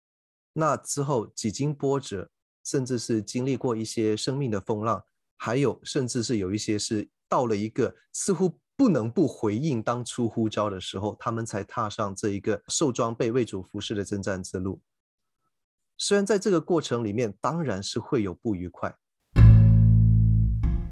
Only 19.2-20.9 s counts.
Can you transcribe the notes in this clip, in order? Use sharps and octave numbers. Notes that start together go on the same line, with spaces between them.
A1 A2
F3